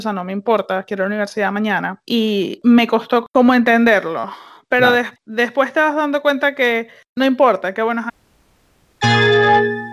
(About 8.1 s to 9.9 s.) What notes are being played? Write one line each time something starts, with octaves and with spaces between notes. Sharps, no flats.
A#2 G#4 G#5 A6